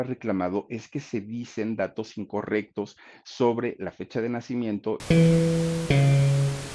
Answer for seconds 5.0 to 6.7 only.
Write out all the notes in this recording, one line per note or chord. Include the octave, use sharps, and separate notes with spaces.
E3
C#3